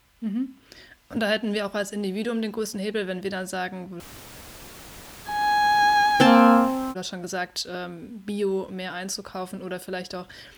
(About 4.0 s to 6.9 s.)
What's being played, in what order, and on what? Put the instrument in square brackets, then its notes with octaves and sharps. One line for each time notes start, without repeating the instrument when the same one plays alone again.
[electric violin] G#5
[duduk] A#3 [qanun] C4 G5 A5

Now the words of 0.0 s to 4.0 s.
Mhm. Und da hätten wir auch als Individuum den größten Hebel, wenn wir dann sagen, du